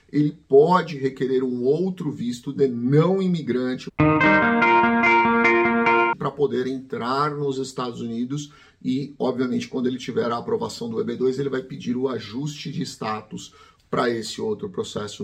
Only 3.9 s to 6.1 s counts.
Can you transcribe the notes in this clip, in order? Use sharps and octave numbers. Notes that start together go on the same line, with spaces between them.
D#3
G3 D#4 C5
A#3
F4 A#4
A#3
F4 A#4
A#3
F4 A#4
A#3
F4 A#4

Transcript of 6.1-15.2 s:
para poder entrar nos Estados Unidos e, obviamente, quando ele tiver a aprovação do EB2, ele vai pedir o ajuste de status para esse outro processo